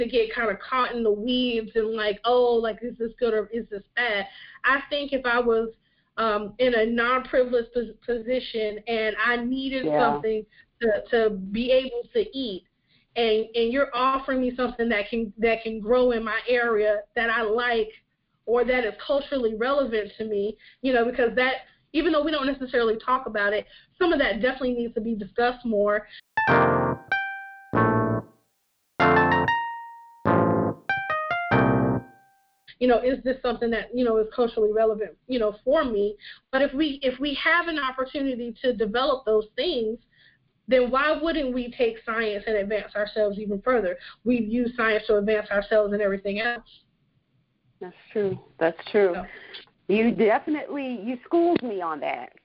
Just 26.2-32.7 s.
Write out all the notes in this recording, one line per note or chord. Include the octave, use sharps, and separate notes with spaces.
A5
F2 C3 D#3 A#3 D4 G5
G5
A#1 A2 A3
F2 D3 A3 C4 F5
A5
A#5
A#5
A1 G2 F3
G5
D#5
F5
C2 A#2 A3 D#4 G5